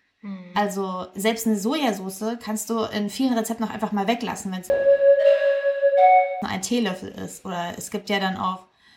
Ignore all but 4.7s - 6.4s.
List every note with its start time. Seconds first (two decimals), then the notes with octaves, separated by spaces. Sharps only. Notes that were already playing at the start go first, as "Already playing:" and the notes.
Already playing: C#5
5.19 D#5
5.24 C#5
5.97 F#5